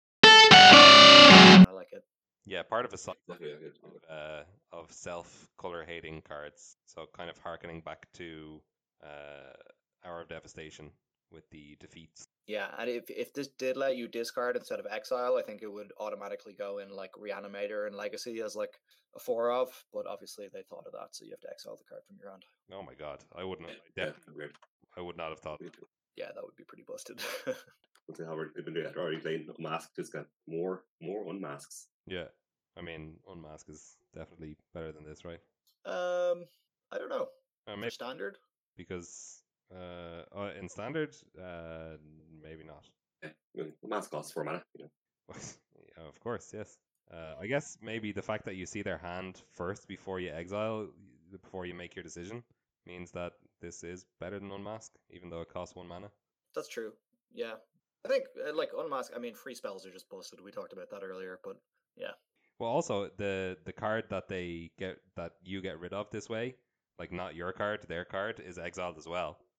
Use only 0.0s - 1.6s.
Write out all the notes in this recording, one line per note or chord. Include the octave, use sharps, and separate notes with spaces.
A4
G3 F#5
C#4 D5
F#3 G#3